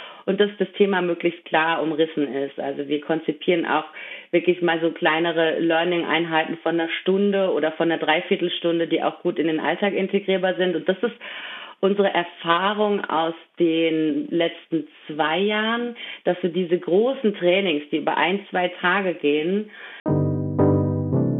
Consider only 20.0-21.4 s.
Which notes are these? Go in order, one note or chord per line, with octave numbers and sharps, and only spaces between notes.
G2 D3 G3 B3 D#4
G2 D3 G3 B3 D#4
C3 E3 A3 D4